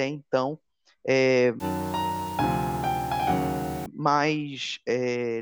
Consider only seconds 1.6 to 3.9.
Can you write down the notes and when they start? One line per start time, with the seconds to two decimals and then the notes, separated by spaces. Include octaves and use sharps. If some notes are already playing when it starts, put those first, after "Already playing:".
Already playing: F#2 D#3 F#3 A5
1.94 A#5
2.39 D2 C3 F3 G#5
2.84 G5
3.11 G#5
3.20 G5
3.27 D#2 C#3 F#3 F#5